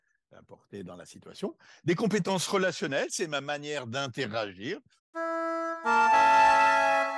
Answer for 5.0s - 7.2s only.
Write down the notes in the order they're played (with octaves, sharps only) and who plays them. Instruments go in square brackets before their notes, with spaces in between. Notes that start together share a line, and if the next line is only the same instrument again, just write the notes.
[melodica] E4
[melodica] A#3 A#4 [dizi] A5
[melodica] C#4 E5 G#5